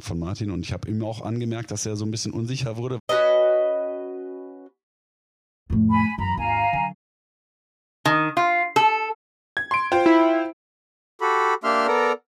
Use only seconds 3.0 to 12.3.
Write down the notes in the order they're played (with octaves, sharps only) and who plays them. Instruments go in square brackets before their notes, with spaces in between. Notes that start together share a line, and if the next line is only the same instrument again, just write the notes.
[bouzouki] C#4 F#4 B4 D#5
[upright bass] F2 A2
[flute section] G#5 B5
[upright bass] F#2 E3 [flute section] A#5 B5
[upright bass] G#1 D#2 [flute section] F5 G#5 A#5
[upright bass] D3 F#3
[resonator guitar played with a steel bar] D#3
F4
A4
[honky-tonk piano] G#6
C6 D7
F4 C5 G5
[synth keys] E4
[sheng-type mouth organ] F#4 G4 A4 B5
A#3 D4 G4 E5 C6 F6
B3 A4 A#4 D5 A#5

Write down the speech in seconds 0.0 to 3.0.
von Martin und ich habe ihm auch angemerkt, dass er so ein bisschen unsicher wurde,